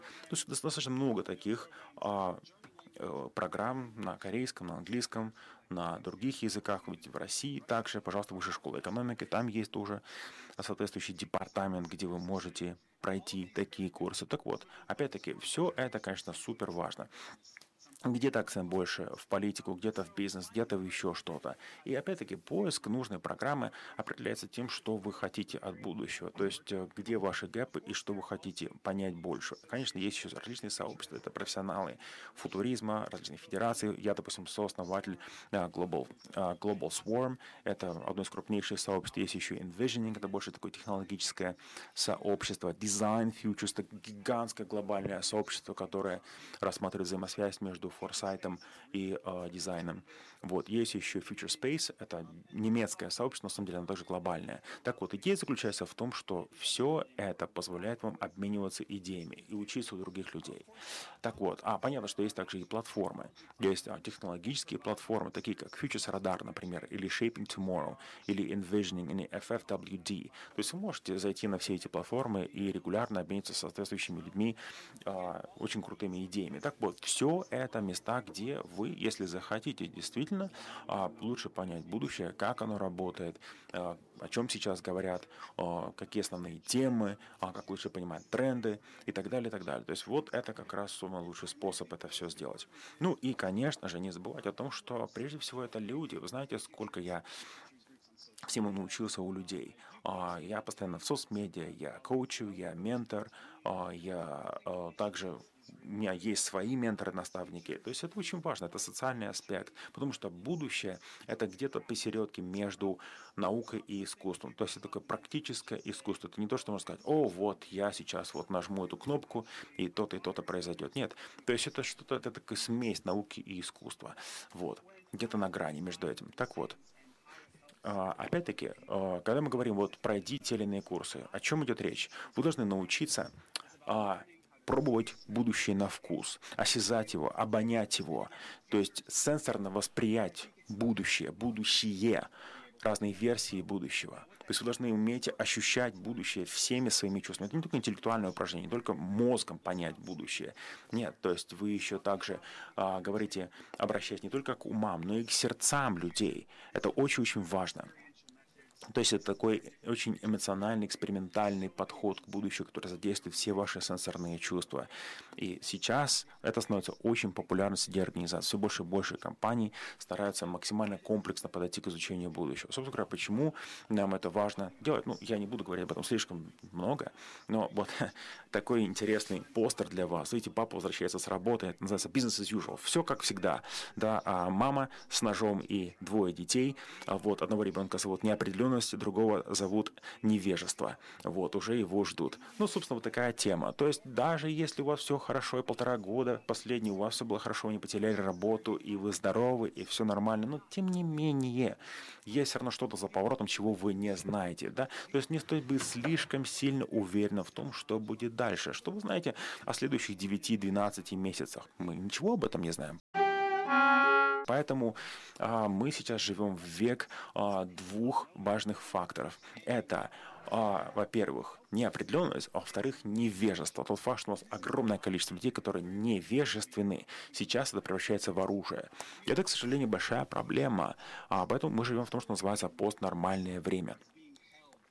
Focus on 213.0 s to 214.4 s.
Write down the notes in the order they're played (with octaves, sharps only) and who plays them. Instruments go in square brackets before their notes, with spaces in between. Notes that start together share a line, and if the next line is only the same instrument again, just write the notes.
[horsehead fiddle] G4 G5
[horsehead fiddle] C4 G#5 [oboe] C#4
[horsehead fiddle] G#4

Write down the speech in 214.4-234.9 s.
Поэтому а, мы сейчас живем в век а, двух важных факторов. Это а, во-первых, неопределенность, а во-вторых, невежество. Тот факт, что у нас огромное количество людей, которые невежественны, сейчас это превращается в оружие. Это, к сожалению, большая проблема. А поэтому мы живем в том, что называется постнормальное время